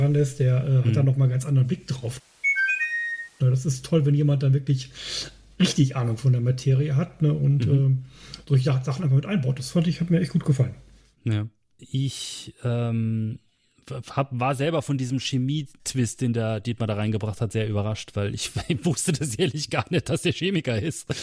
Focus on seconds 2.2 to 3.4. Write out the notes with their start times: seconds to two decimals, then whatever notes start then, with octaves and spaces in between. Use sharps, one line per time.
2.44 C#7
2.56 G6
2.68 D#7
2.80 A#6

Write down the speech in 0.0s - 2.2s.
dran lässt, der äh, hat mhm. da nochmal ganz anderen Blick drauf.